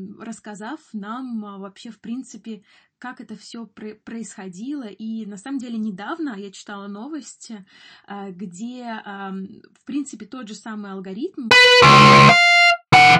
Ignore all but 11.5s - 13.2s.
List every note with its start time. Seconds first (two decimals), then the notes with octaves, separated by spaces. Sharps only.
11.51 B4
11.82 C#2
12.29 F5
12.93 E3 F#5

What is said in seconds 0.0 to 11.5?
рассказав нам э, вообще, в принципе, как это все происходило. И на самом деле недавно я читала новость, где, в принципе, тот же самый алгоритм,